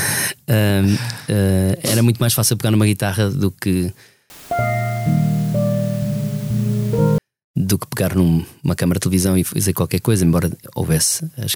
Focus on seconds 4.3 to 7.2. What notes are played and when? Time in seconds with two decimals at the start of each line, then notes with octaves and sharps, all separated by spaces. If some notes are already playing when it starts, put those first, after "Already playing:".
4.51 F5
4.59 A#2 G#3 D#5
5.06 D#3 G3 A#3
5.54 A#2 G3 A#3 D5
6.02 D3 G#3
6.50 A#2 G#3
6.93 A#4
6.98 D#3 G#3 C5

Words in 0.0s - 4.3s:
Um, uh, era muito mais fácil pegar numa guitarra do que